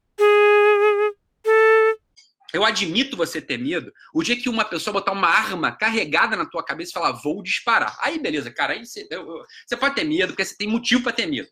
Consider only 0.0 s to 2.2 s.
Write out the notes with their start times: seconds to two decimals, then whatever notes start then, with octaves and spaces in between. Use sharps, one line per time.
0.19 G#4
1.45 A4